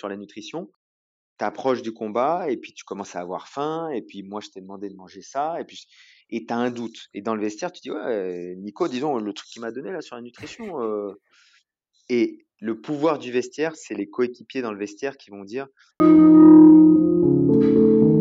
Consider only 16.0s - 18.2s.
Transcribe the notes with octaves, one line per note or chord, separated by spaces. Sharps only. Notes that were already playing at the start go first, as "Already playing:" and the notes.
Already playing: F3 D#4
F3
F3
F3
F3
C#3
A3
A3
D#3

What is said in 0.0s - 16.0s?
sur la nutrition. Tu approches du combat et puis tu commences à avoir faim et puis moi je t'ai demandé de manger ça et puis et tu as un doute. Et dans le vestiaire tu dis ouais Nico disons le truc qu'il m'a donné là sur la nutrition euh... et le pouvoir du vestiaire c'est les coéquipiers dans le vestiaire qui vont dire